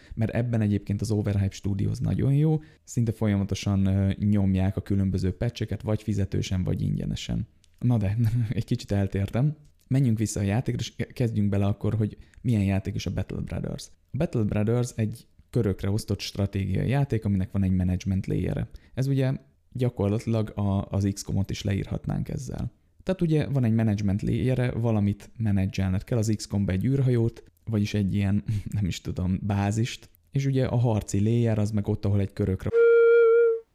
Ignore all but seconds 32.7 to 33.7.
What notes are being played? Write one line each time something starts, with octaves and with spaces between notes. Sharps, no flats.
A#4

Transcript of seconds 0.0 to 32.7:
Mert ebben egyébként az Overhype Studios nagyon jó, szinte folyamatosan nyomják a különböző patcheket, vagy fizetősen, vagy ingyenesen. Na de, egy kicsit eltértem. Menjünk vissza a játékra, és kezdjünk bele akkor, hogy milyen játék is a Battle Brothers. A Battle Brothers egy körökre osztott stratégiai játék, aminek van egy management layer Ez ugye gyakorlatilag a, az XCOM-ot is leírhatnánk ezzel. Tehát ugye van egy management layer valamit menedzselned kell, az XCOM-ba egy űrhajót, vagyis egy ilyen, nem is tudom, bázist, és ugye a harci layer az meg ott, ahol egy körökre